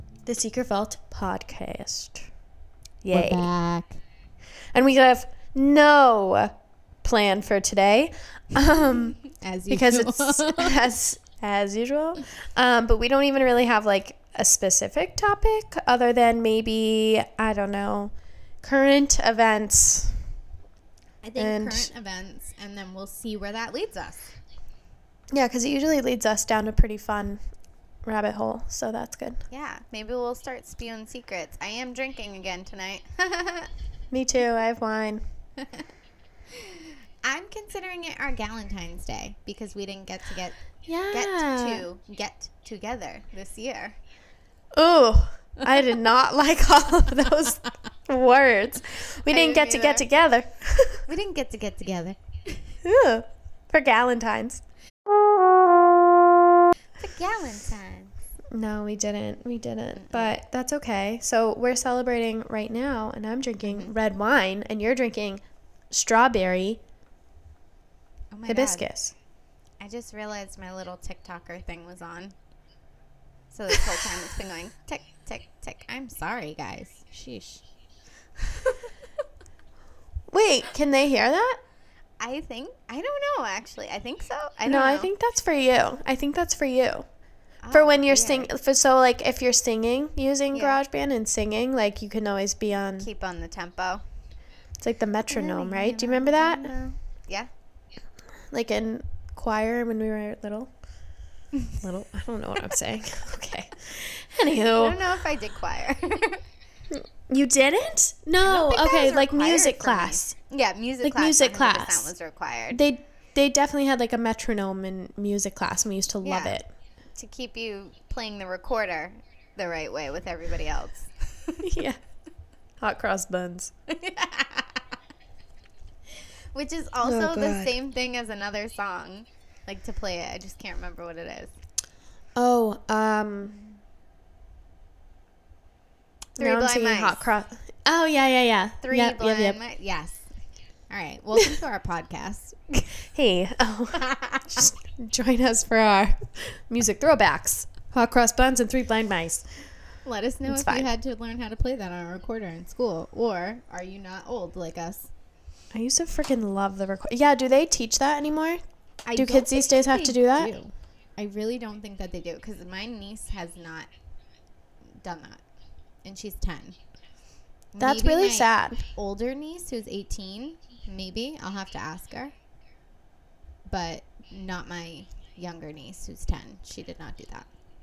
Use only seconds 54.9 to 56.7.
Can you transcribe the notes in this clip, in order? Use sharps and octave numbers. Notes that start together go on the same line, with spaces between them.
G#4
F#4
F4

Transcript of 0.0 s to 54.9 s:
the Secret Vault podcast. Yay. We're back. And we have no plan for today. Um As because it's as as usual. Um, but we don't even really have like a specific topic other than maybe I don't know current events. I think and- current events, and then we'll see where that leads us. Yeah, because it usually leads us down a pretty fun rabbit hole, so that's good. Yeah, maybe we'll start spewing secrets. I am drinking again tonight. Me too. I have wine. I'm considering it our Galentine's Day because we didn't get to get Yeah. get to get together this year. Ooh, I did not like all of those words. We I didn't get didn't to get together. We didn't get to get together Ooh, for Galentine's.